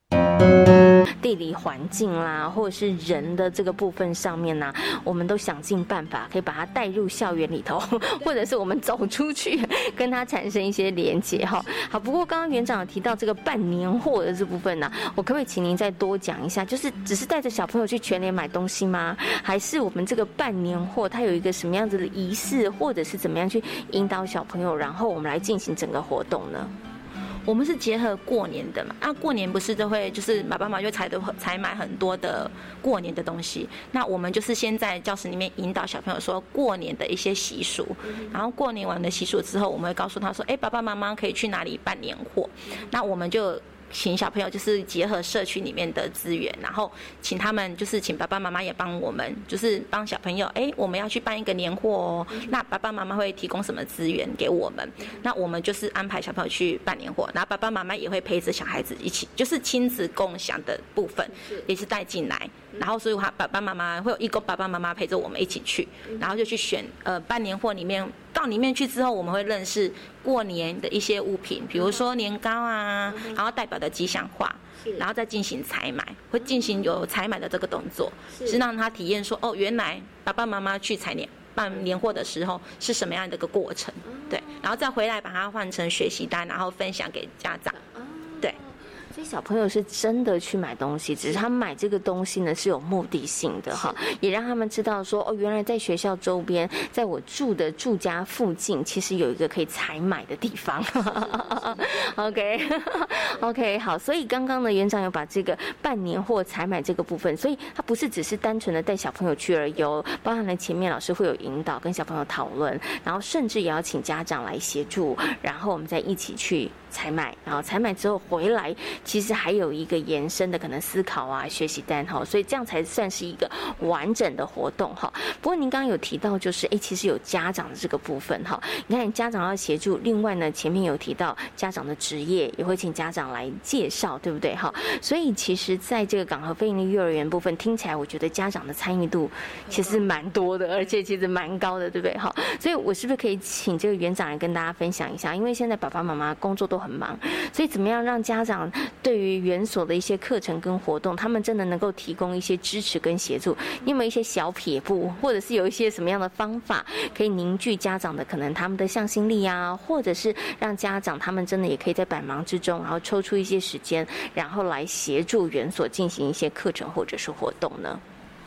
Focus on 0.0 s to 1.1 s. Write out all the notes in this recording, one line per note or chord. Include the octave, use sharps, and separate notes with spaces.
F2
F#3
F#3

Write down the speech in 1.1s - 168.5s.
地理环境啦，或者是人的这个部分上面呢，我们都想尽办法可以把它带入校园里头，或者是我们走出去跟它产生一些连接哈。好，不过刚刚园长有提到这个办年货的这部分呢，我可不可以请您再多讲一下？就是只是带着小朋友去全联买东西吗？还是我们这个办年货它有一个什么样子的仪式，或者是怎么样去引导小朋友，然后我们来进行整个活动呢？我们是结合过年的嘛，啊，过年不是都会就是爸爸妈妈就采都采买很多的过年的东西，那我们就是先在教室里面引导小朋友说过年的一些习俗，然后过年完的习俗之后，我们会告诉他说，哎，爸爸妈妈可以去哪里办年货，那我们就。请小朋友就是结合社区里面的资源，然后请他们就是请爸爸妈妈也帮我们，就是帮小朋友。哎，我们要去办一个年货哦，那爸爸妈妈会提供什么资源给我们？那我们就是安排小朋友去办年货，然后爸爸妈妈也会陪着小孩子一起，就是亲子共享的部分也是带进来。然后所以话爸爸妈妈会有一个爸爸妈妈陪着我们一起去，然后就去选呃办年货里面。到里面去之后，我们会认识过年的一些物品，比如说年糕啊，然后代表的吉祥话，然后再进行采买，会进行有采买的这个动作，是。让他体验说，哦，原来爸爸妈妈去采年办年货的时候是什么样的一个过程，对，然后再回来把它换成学习单，然后分享给家长。所以小朋友是真的去买东西，只是他买这个东西呢是有目的性的哈，也让他们知道说哦，原来在学校周边，在我住的住家附近，其实有一个可以采买的地方。OK，OK， 好，所以刚刚呢，园长有把这个办年货采买这个部分，所以他不是只是单纯的带小朋友去而已，包含了前面老师会有引导跟小朋友讨论，然后甚至也要请家长来协助，然后我们再一起去。采买，然后采买之后回来，其实还有一个延伸的可能思考啊、学习单哈，所以这样才算是一个完整的活动哈。不过您刚刚有提到，就是哎，其实有家长的这个部分哈，你看家长要协助，另外呢，前面有提到家长的职业，也会请家长来介绍，对不对哈？所以其实在这个港和非营利幼儿园部分，听起来我觉得家长的参与度其实蛮多的，而且其实蛮高的，对不对哈？所以我是不是可以请这个园长来跟大家分享一下？因为现在爸爸妈妈工作都很忙，所以怎么样让家长对于园所的一些课程跟活动，他们真的能够提供一些支持跟协助？你有没有一些小撇步，或者是有一些什么样的方法，可以凝聚家长的可能他们的向心力啊，或者是让家长他们真的也可以在百忙之中，然后抽出一些时间，然后来协助园所进行一些课程或者是活动呢？